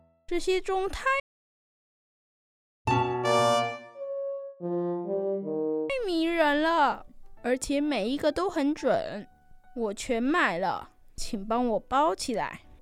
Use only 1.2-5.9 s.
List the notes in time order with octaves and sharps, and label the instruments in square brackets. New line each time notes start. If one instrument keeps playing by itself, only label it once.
[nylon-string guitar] B2 [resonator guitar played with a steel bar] C#4 A5
[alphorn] A#2 [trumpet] D5
[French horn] C#5
F3
G3
D#3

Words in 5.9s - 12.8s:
迷人了，而且每一个都很准，我全买了，请帮我包起来，